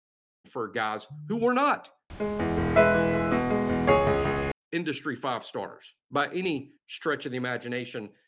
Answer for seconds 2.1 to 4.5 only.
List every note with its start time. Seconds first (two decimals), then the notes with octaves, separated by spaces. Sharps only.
2.20 G#3
2.39 E2
2.57 E1
2.76 G#3 B4 E5
2.94 E3
3.13 G#3
3.31 B2
3.50 G#3
3.69 E2
3.87 C#2 G#4 C#5
4.07 C#2
4.25 C#2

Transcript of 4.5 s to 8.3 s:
industry five stars by any stretch of the imagination.